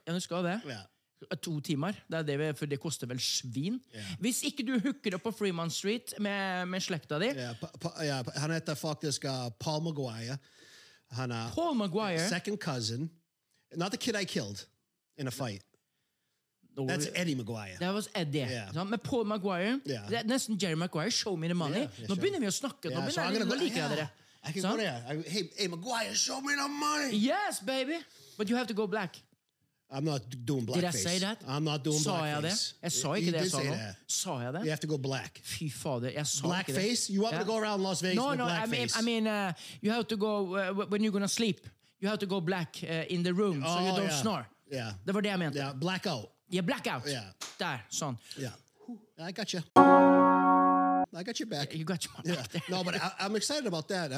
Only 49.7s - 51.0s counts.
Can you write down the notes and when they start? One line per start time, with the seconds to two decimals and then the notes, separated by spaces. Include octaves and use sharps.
49.76 F#3 C#4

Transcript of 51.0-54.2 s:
I got your back. You got your Yeah. No, but I, I'm excited about that.